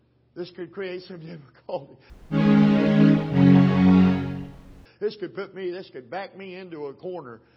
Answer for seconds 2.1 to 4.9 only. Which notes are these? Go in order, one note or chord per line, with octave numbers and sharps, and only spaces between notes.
D#3 G#3 C#4
F#2 C#3 F#3 C#4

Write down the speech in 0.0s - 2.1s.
this could create some difficulty.